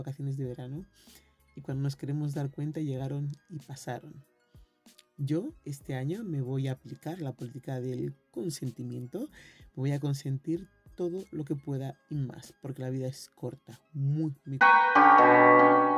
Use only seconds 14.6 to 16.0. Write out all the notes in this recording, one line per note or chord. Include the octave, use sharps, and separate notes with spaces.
B4 G5 A#5 C#6
D3 C#4 G4
B2
C#4